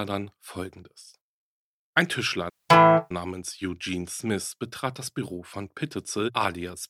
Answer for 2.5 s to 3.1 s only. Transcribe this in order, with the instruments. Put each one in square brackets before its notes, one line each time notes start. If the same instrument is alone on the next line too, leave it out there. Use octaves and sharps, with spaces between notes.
[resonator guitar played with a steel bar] A2 E3